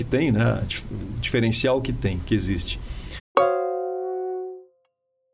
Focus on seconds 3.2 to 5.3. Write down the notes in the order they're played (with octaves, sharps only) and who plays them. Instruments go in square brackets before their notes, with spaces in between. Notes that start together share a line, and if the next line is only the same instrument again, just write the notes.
[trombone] F#4 [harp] C5 F5 D#6 [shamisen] C#5